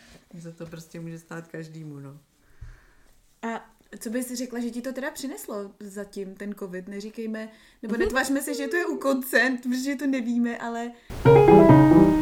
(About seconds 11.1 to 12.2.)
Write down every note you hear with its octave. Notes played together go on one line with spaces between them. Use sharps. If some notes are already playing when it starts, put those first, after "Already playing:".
C#3 A#4
G#4
E3 G3 G#4
E4
C#3 D#4
E3 G3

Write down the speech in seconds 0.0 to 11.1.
Že se to prostě může stát každému, no. A co bys řekla, že ti to teda přineslo zatím, ten covid? Neříkejme, nebo mm-hmm. netvařme se, že to je u konce, protože to nevíme, ale